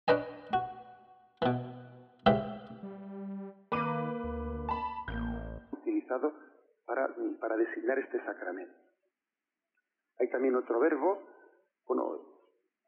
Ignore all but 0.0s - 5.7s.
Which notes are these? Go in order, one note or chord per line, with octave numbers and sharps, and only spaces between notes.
C#4 D4 B4 D#5 G#5
F#4
B2 E3
G#2 C#3 E3 G4 E5
G3
D#3 A#3 B4 D6 D#7
D2
A5 B5
A1 A#3 G6